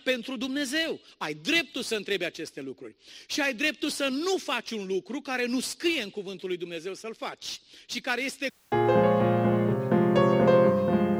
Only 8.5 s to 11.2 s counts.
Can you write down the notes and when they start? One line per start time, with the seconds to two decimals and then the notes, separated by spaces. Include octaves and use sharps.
8.72 A#2 G#4
8.89 C5
8.95 F3 G#3
9.03 C#5
9.20 A#2
9.44 F3 G#3
9.68 C3
9.92 F3 G#3
10.16 C3 C#5
10.33 C#5
10.40 F3 G#3
10.47 C5
10.64 G2
10.88 F3 G#3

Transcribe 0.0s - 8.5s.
pentru Dumnezeu. Ai dreptul să întrebi aceste lucruri. Și ai dreptul să nu faci un lucru care nu scrie în cuvântul lui Dumnezeu să-l faci și care este